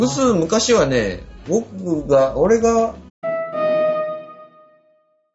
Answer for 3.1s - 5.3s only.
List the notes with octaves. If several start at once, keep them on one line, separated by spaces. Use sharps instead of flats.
E5
D#5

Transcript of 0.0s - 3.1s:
薄、昔はね、僕が、俺が